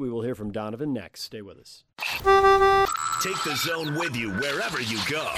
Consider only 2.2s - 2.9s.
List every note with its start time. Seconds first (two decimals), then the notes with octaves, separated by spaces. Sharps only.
2.26 G4
2.43 G4
2.60 G4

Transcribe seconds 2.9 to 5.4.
Take the zone with you wherever you go.